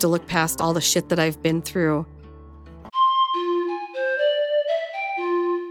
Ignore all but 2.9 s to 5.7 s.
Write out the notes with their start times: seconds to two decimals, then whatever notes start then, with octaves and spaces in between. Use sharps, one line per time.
2.93 C6
3.34 F4
3.68 G#5
3.93 C5
4.18 D5
4.67 E5
4.93 G5
5.17 F4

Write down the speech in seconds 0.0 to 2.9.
to look past all the shit that I've been through.